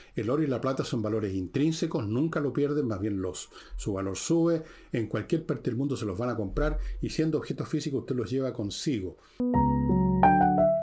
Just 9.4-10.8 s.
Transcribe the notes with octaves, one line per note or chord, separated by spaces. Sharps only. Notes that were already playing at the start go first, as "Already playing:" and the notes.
Already playing: B3
C#2 A#5
F#3
D3 G5
F#5
E5